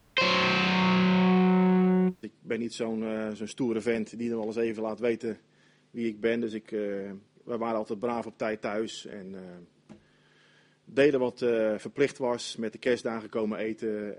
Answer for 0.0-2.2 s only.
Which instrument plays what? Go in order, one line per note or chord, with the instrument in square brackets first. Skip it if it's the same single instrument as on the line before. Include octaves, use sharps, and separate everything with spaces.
[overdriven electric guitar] F#3 C5